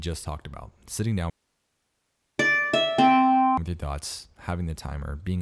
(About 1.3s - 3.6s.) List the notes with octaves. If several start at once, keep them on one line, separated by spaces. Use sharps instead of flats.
D5
E5
C4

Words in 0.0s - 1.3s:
just talked about, sitting down